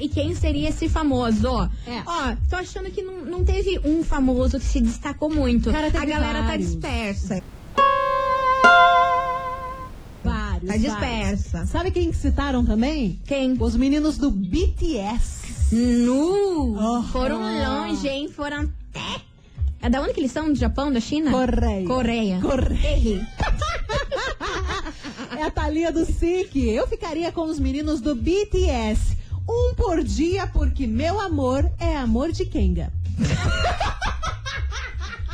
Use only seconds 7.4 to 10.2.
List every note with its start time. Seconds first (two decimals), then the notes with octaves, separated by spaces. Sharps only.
7.78 C5 C#5
8.64 F5